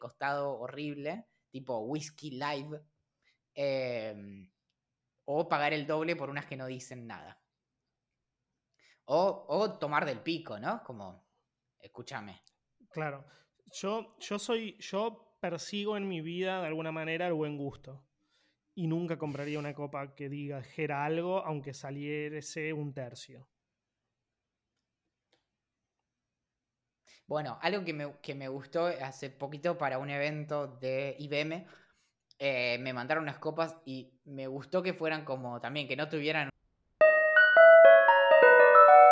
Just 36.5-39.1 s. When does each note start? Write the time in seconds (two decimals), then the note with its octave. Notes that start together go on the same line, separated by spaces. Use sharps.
37.01 D#5
37.36 F#6
37.57 E5
37.85 C#5
38.08 A#5
38.31 D#5
38.42 B4
38.60 D5
38.75 E6
38.88 F#5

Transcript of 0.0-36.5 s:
costado horrible, tipo Whiskey Live, em, o pagar el doble por unas que no dicen nada. O, tomar del pico, ¿no? Como, escúchame. Claro. Yo, yo soy, yo persigo en mi vida de alguna manera el buen gusto y nunca compraría una copa que diga Gera algo, aunque saliese un tercio. Bueno, algo que me, gustó hace poquito para un evento de IBM, eh, me mandaron unas copas y me gustó que fueran como también, que no tuvieran